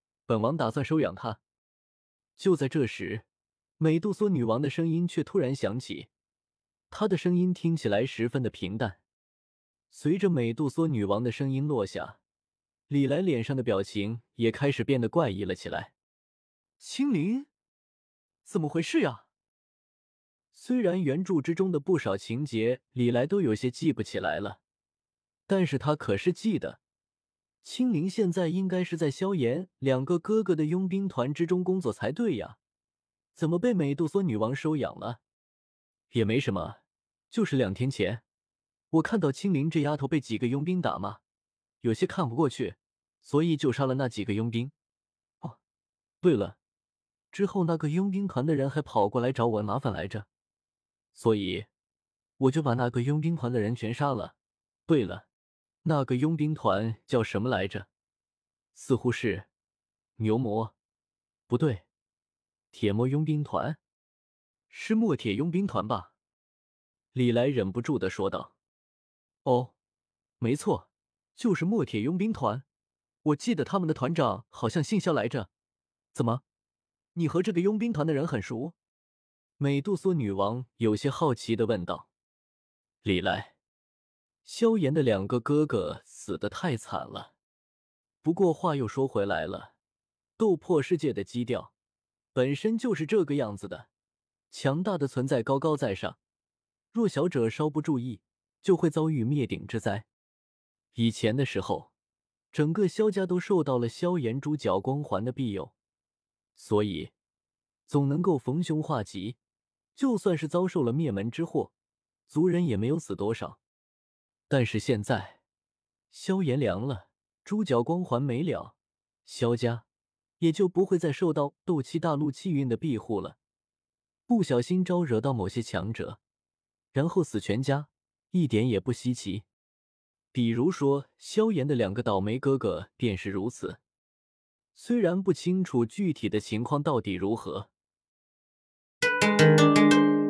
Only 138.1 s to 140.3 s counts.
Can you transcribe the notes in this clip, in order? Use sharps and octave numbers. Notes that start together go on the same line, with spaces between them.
B4
G#3
D#3
D4
G#3
C5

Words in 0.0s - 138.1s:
本王打算收养她。就在这时，美杜莎女王的声音却突然响起，她的声音听起来十分的平淡。随着美杜莎女王的声音落下，李来脸上的表情也开始变得怪异了起来。青灵，怎么回事呀？虽然原著之中的不少情节李来都有些记不起来了，但是他可是记得，青灵现在应该是在萧炎两个哥哥的佣兵团之中工作才对呀，怎么被美杜莎女王收养了？也没什么，就是两天前，我看到青灵这丫头被几个佣兵打骂，有些看不过去，所以就杀了那几个佣兵。哦，对了，之后那个佣兵团的人还跑过来找我麻烦来着。所以，我就把那个佣兵团的人全杀了。对了，那个佣兵团叫什么来着？似乎是牛魔，不对，铁魔佣兵团，是墨铁佣兵团吧？李来忍不住的说道：“哦，没错，就是墨铁佣兵团。我记得他们的团长好像姓肖来着。怎么，你和这个佣兵团的人很熟？”美杜莎女王有些好奇的问道：“李来，萧炎的两个哥哥死的太惨了。不过话又说回来了，斗破世界的基调本身就是这个样子的，强大的存在高高在上，弱小者稍不注意就会遭遇灭顶之灾。以前的时候，整个萧家都受到了萧炎主角光环的庇佑，所以总能够逢凶化吉。”就算是遭受了灭门之祸，族人也没有死多少。但是现在，萧炎凉了，主角光环没了，萧家也就不会再受到斗气大陆气运的庇护了。不小心招惹到某些强者，然后死全家，一点也不稀奇。比如说萧炎的两个倒霉哥哥便是如此。虽然不清楚具体的情况到底如何，